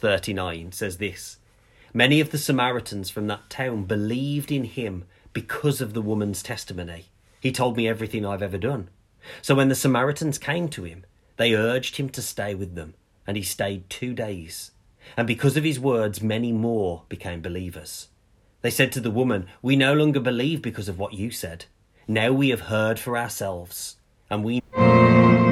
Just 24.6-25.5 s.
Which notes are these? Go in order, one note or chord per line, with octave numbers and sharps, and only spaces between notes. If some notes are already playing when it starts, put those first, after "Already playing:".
F2 A#2 F#3 A3 A#3 C5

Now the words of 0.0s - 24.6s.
39. Says this Many of the Samaritans from that town believed in him because of the woman's testimony. He told me everything I've ever done. So when the Samaritans came to him, they urged him to stay with them, and he stayed two days and because of his words, many more became believers. They said to the woman, We no longer believe because of what you said. Now we have heard for ourselves, and we